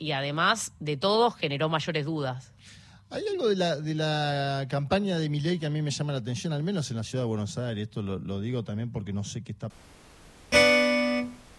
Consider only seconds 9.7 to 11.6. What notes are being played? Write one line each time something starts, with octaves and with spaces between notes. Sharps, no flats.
B3 D4 F#5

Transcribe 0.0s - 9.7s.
y además de todo generó mayores dudas. Hay algo de la, de la campaña de Milei que a mí me llama la atención, al menos en la ciudad de Buenos Aires, esto lo, digo también porque no sé qué está